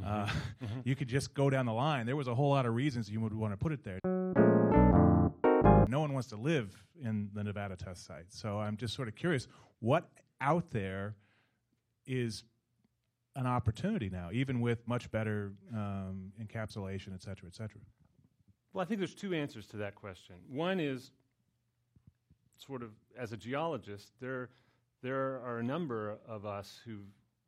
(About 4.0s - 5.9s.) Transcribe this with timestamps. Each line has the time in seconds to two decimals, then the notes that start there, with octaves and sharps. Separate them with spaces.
4.04 F#3
4.36 A#2 F3 G#3 A3 C#4
4.72 B1 D4 A4
4.93 F2 A2 D3
5.44 C4 D#4 F#4 A4 A#4
5.64 G#1 G#2 F3 G3 F4 G#5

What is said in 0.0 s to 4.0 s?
Uh, mm-hmm. You could just go down the line. There was a whole lot of reasons you would want to put it there.